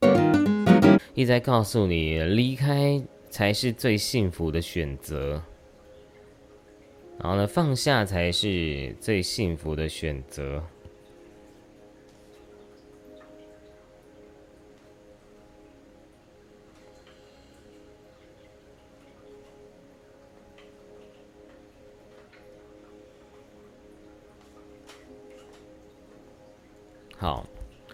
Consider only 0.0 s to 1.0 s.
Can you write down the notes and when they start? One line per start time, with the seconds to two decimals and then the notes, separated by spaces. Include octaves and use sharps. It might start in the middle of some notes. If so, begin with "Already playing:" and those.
0.02 D3 G3 A#3 B3 C#5
0.15 D#3 F4
0.34 D4
0.46 G#3
0.66 F3 F#3 G#3 B3 D#4
0.82 D#3 F3 G3 A#3 C#4 E4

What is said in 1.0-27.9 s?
一直在告诉你，离开才是最幸福的选择。然后呢，放下才是最幸福的选择。好，